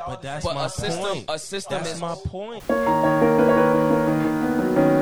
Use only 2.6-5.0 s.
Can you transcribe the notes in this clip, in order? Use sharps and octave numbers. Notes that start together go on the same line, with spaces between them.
A#3 C#5
D#3 A#5
D#3 C#5
A#3 A#4
A#3 B4
C#5
D#3 B4
D#3
A#3
D#3
D#3
B3
F#3
D#3 C#4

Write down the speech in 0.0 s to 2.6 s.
But that's But my a system point. a system That's is my point.